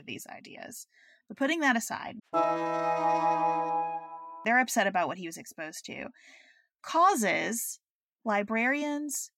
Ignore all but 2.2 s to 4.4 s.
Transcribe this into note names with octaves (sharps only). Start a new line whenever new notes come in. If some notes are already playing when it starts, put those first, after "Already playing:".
E3 D#4 E4 E5 G#5